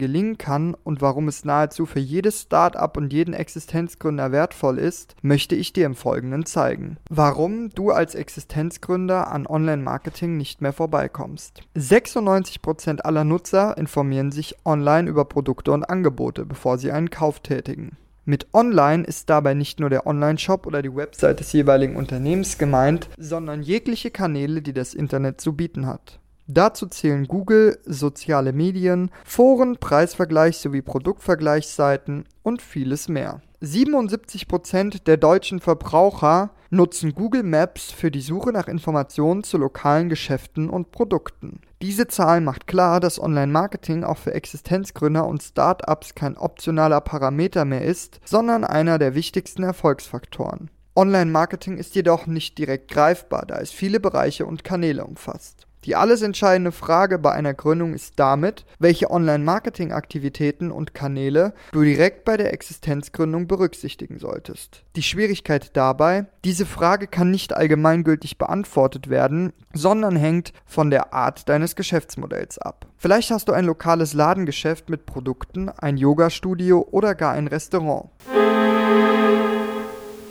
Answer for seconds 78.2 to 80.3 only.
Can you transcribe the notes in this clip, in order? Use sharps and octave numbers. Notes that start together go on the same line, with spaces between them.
A3 C4 G#4